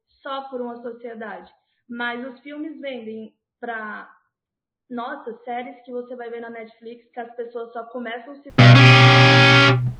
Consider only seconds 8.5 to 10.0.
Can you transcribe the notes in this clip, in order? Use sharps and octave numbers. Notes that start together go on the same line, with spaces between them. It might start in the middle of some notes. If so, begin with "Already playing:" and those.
G2 B2
C#4 G4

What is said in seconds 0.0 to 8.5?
só por uma sociedade. Mas os filmes vendem para nossa, séries que você vai ver na Netflix que as pessoas só começam a se